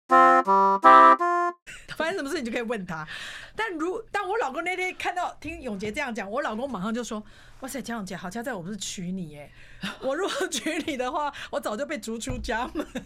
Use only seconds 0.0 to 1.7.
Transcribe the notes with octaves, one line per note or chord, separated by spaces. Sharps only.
C4 F4
G3
C4 E4 G4
F4